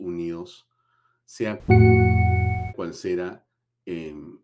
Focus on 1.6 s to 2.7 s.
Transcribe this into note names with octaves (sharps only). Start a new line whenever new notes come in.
F2 A2 F#4 F#5 C#7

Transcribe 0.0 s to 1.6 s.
unidos, sea